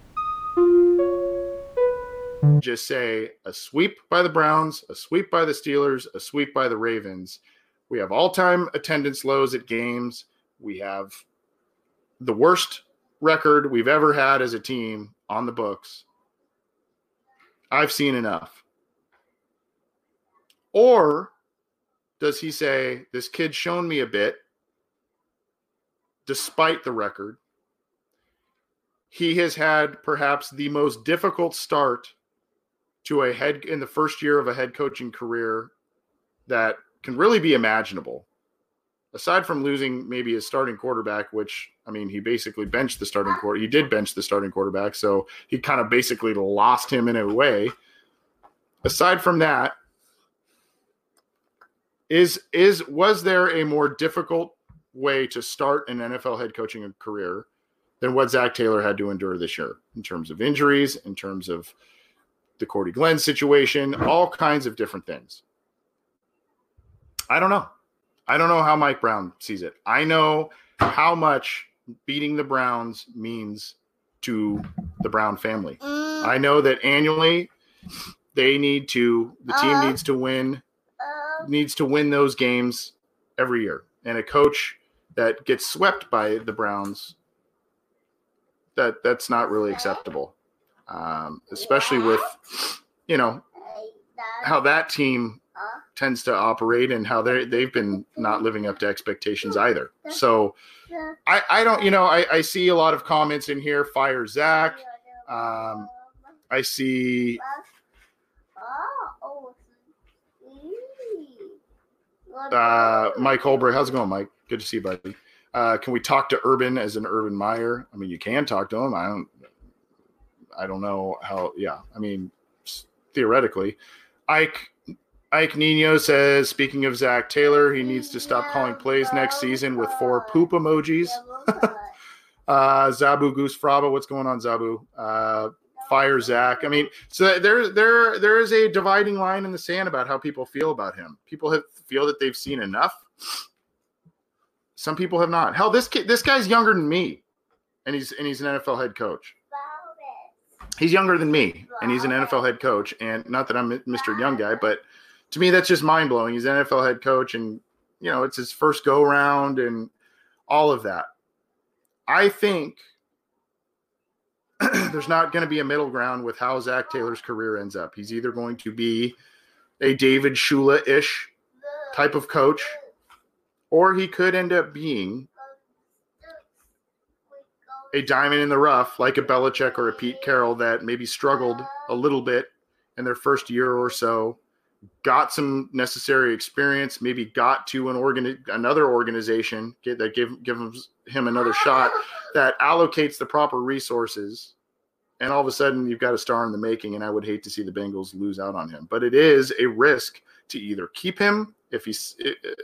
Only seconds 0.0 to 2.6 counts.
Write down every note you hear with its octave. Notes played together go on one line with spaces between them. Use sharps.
D#6
F4
C#5
B4
D3